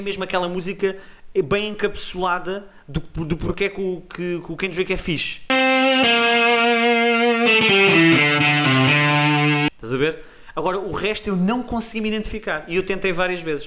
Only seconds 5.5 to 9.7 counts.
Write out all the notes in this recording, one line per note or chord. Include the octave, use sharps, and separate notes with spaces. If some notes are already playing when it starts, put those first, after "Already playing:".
Already playing: C4
A#3
A3
A3
G3
F3
E3
C3
D3
D3
C3
D3